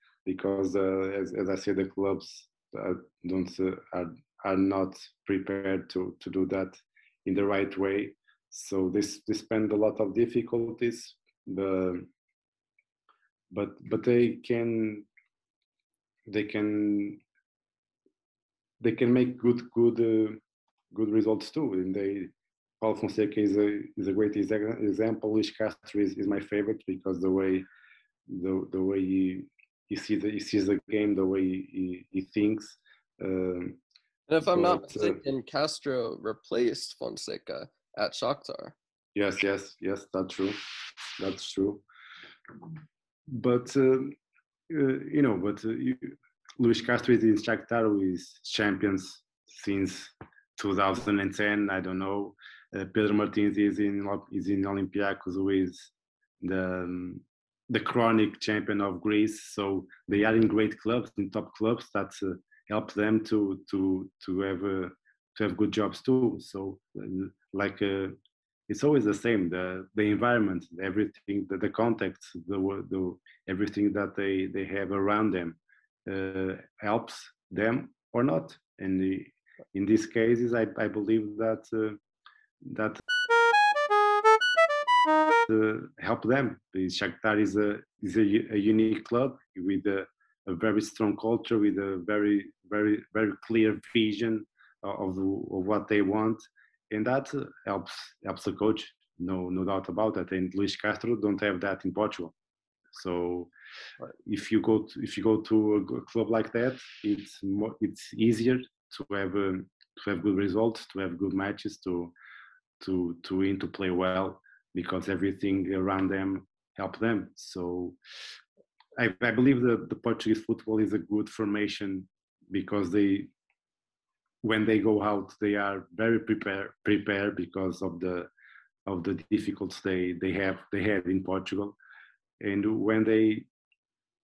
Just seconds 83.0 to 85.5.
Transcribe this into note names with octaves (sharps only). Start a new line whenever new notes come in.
F#6
A#4
G#5
D5
G#4
A4
F#6
E5
D5
B5
D#4
A#4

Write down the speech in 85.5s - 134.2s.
uh, help them. Shakhtar is a is a, a unique club with a, a, very strong culture, with a very very very clear vision of, of what they want, and that helps helps the coach. No no doubt about that. And Luis Castro don't have that in Portugal. So if you go to, if you go to a club like that, it's more, it's easier to have um, to have good results, to have good matches, to to to win, to play well because everything around them help them. So I, I believe that the Portuguese football is a good formation because they when they go out they are very prepared prepared because of the of the difficulties they they have they have in Portugal and when they